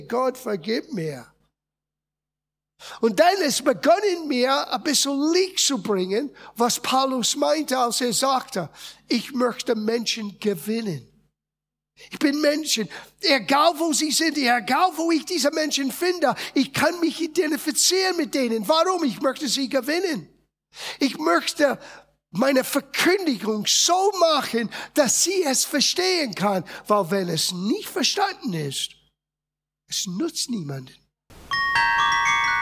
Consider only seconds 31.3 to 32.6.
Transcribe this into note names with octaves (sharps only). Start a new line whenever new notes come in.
C#6 A#6
A#5 G6 G#6 B6 E7 G7
C#6 D6
B6
D6 C7 C#7
F#6 B6